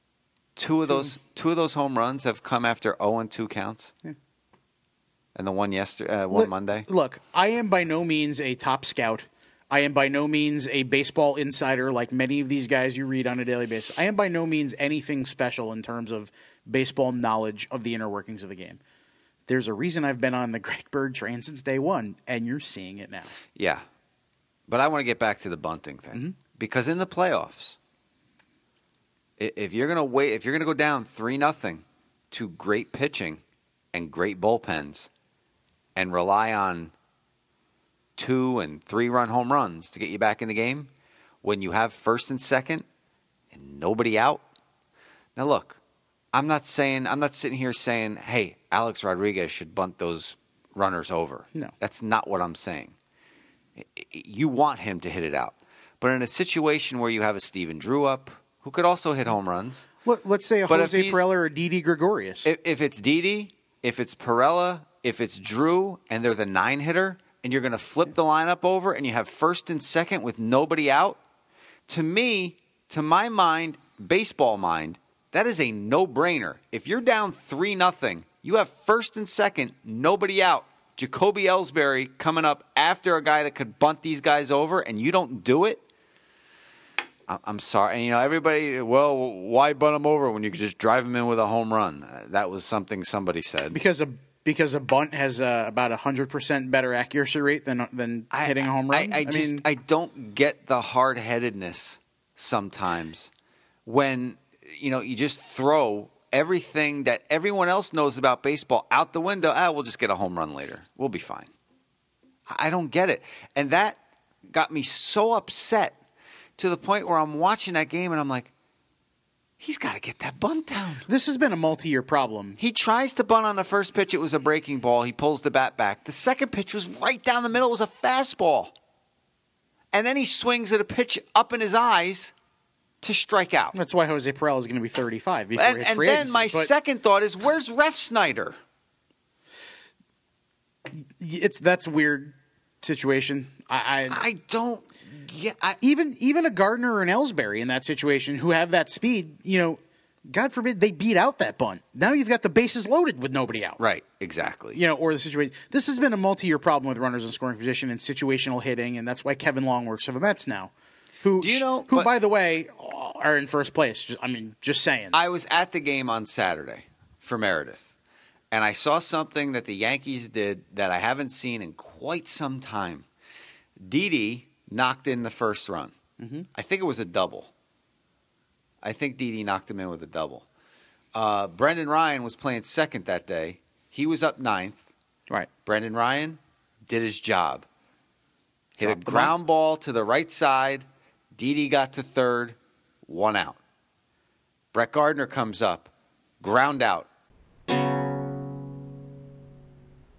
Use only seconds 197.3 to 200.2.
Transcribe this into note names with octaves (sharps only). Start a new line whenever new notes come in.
C#3 F#3 B3 C#4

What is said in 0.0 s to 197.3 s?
Two of those, two of those home runs have come after 0 and 2 counts. Yeah. And the one yesterday, uh, one Look- Monday. Look, I am by no means a top scout. I am by no means a baseball insider like many of these guys you read on a daily basis. I am by no means anything special in terms of baseball knowledge of the inner workings of the game. There's a reason I've been on the Greg Bird train since day one, and you're seeing it now. Yeah. But I want to get back to the bunting thing Mm-hmm. because in the playoffs, if you're going to wait, if you're going to go down three nothing to great pitching and great bullpens, and rely on two and three run home runs to get you back in the game, when you have first and second and nobody out. Now look, I'm not saying I'm not sitting here saying, "Hey, Alex Rodriguez should bunt those runners over." No. That's not what I'm saying you want him to hit it out. But in a situation where you have a Stephen Drew up, who could also hit home runs, Let, let's say a But Jose Pirela or Didi Gregorius. if, if it's Didi, if it's Pirela, if it's Drew, and they're the nine hitter, and you're going to flip the lineup over and you have first and second with nobody out, to me, to my mind, baseball mind, that is a no brainer. If you're down 3 nothing, you have first and second, nobody out. Jacoby Ellsbury coming up after a guy that could bunt these guys over, and you don't do it. I'm sorry. And, you know, everybody, well, why bunt him over when you could just drive him in with a home run? That was something somebody said. because a because a bunt has uh, about a hundred percent better accuracy rate than than I- hitting a home run. I, I just mean, I don't get the hard headedness sometimes when you know you just throw everything that everyone else knows about baseball out the window. Ah, we'll just get a home run later. We'll be fine. I I don't get it, and that got me so upset to the point where I'm watching that game and I'm like, he's got to get that bunt down. this has been a multi-year problem. He tries to bunt on the first pitch. It was a breaking ball. He pulls the bat back. The second pitch was right down the middle. It was a fastball. And then he swings at a pitch up in his eyes to strike out. That's why Jose Pirela is going to be thirty-five before And, and then agency. my But second thought is, where's Refsnyder? it's that's a weird situation. I, I I don't get. I, even even a Gardner or an Ellsbury in that situation who have that speed, you know, God forbid they beat out that bunt. Now you've got the bases loaded with nobody out. right, exactly. You know, or the situation. This has been a multi-year problem with runners in scoring position and situational hitting, and that's why Kevin Long works for the Mets now. Who, Do you know- Who, but- by the way, are in first place. Just- I mean, just saying. I was at the game on Saturday for Meredith, and I saw something that the Yankees did that I haven't seen in quite some time. Didi knocked in the first run. Mm-hmm. I think it was a double. I think Didi knocked him in with a double. Uh, Brendan Ryan was playing second that day. He was up ninth. right. Brendan Ryan did his job. Hit Dropped a ground ball to the right side. Didi got to third, one out. Brett Gardner comes up, ground out.